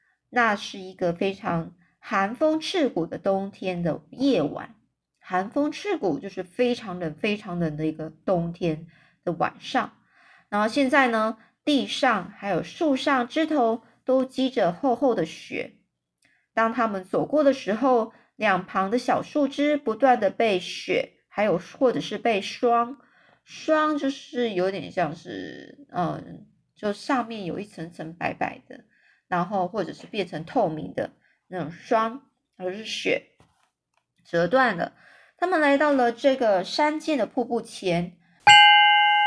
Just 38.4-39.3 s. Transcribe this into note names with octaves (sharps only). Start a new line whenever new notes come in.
G#5 G6 C7 F7 F#7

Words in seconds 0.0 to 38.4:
那是一个非常寒风刺骨的冬天的夜晚。寒风刺骨就是非常冷、非常冷的一个冬天的晚上。然后现在呢，地上还有树上枝头都积着厚厚的雪。当他们走过的时候，两旁的小树枝不断的被雪，还有或者是被霜，霜就是有点像是，嗯，就上面有一层层白白的，然后或者是变成透明的那种霜，或者是雪折断了。他们来到了这个山涧的瀑布前，